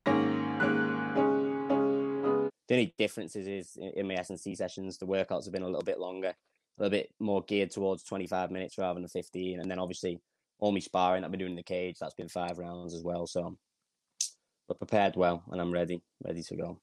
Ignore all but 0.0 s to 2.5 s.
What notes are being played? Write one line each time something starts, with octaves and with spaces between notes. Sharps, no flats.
G#2 D#3 A#3 C#4 A#6
G#2 D#3 A#3 C#4 F#6
C#3 G#3 C#4
C#3 G#3 C#4
C#3 G#3 B3 D#6